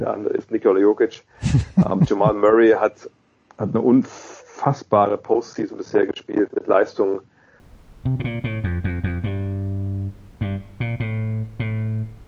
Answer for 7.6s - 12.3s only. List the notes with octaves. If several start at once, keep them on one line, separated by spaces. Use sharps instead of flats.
C3
A2
A#2
A2
F2
F2
F2
G2
G2
A#2
A2
A2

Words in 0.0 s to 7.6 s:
der andere ist Nikola Jokic. ähm, Jamal Murray hat, hat eine unfassbare Postseason bisher gespielt mit Leistungen,